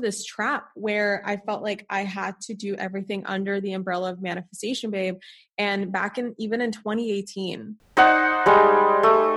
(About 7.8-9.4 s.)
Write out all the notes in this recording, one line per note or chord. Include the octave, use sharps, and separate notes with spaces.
D#4 C5 D5 F#5
G3 G#3
A3